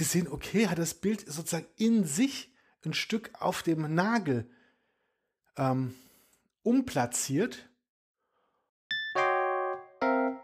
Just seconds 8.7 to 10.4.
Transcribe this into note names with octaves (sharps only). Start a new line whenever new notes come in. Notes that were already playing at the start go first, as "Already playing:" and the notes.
A6
F#4 C#5 D#5 G5 C6 D6
C4 A#4 E5 F5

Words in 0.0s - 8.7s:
gesehen, okay, hat das Bild sozusagen in sich ein Stück auf dem Nagel ähm, umplatziert